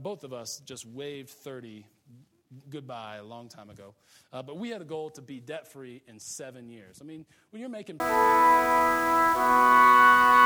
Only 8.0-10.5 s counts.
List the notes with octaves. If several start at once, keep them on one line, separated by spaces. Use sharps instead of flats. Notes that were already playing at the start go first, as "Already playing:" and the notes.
Already playing: B3 E4
A4
B3 F#4